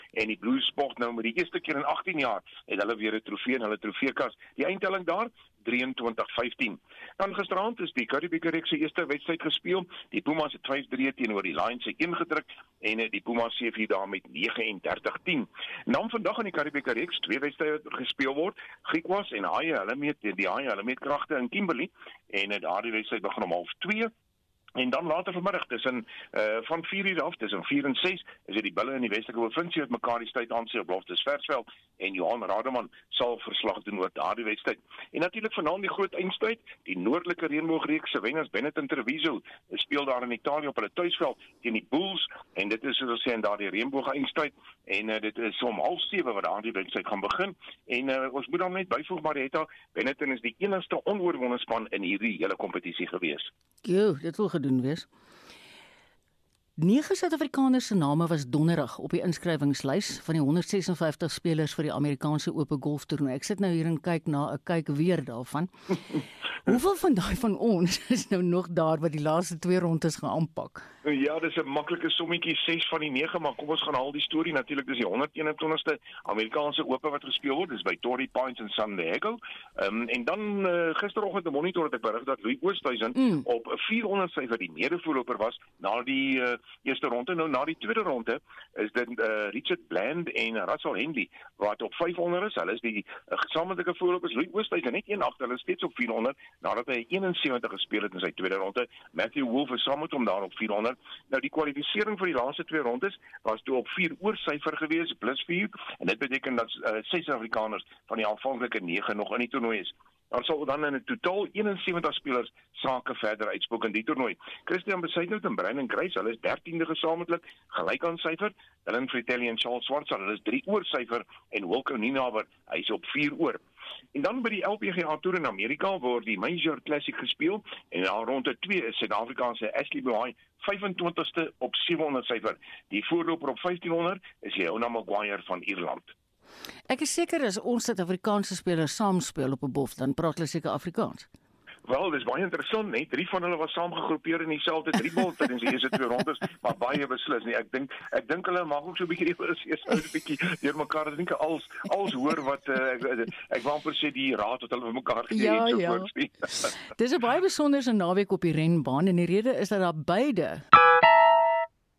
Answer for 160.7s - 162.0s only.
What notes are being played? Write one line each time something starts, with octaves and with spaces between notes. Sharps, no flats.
B4 G#5 D6 E6
E5 A5 A#5